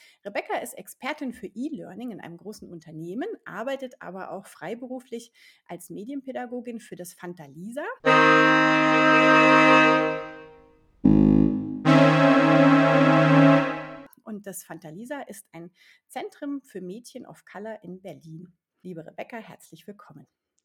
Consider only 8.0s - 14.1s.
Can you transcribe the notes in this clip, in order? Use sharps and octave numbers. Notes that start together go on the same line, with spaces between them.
D#3 C4
G#1
D#3 C4 C#4 E5